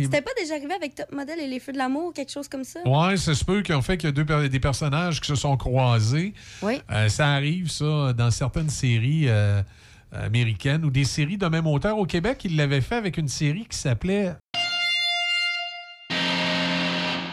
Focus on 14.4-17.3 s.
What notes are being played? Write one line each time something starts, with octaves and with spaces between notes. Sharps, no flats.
F5
F2 D#4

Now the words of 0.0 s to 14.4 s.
C'était pas déjà arrivé avec Top Model et les Feux de l'amour, quelque chose comme ça? Ouais, ça se peut ont fait qu'il y a deux, des personnages qui se sont croisés. Oui. Euh, ça arrive, ça, dans certaines séries euh, américaines ou des séries de même auteur. Au Québec, ils l'avaient fait avec une série qui s'appelait.